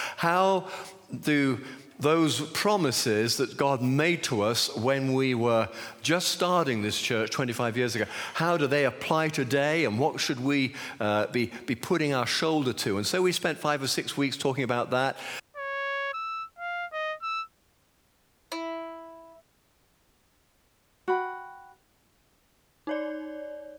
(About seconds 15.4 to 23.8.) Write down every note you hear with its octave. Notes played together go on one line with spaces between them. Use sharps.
C#5
E6
F5
D#5
E6
E4
F#4 G5 B5
D#4 C#5 D5